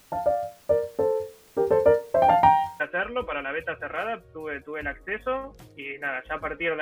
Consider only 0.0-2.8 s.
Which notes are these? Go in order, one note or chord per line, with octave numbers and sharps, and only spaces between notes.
F5 A5
D5 F5
A#4 D5
A4 C5
G4 A#4
A4 C5
A#4 D5
C5 E5
G5
F5 A5
G5 A#5